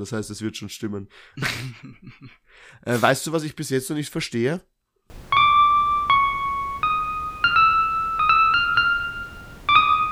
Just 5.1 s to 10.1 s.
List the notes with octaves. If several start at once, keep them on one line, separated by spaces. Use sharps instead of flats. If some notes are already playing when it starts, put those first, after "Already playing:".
C#6
D6
C#6
D#6
F6
E6
D#6
E6
F6
F6
D6
D#6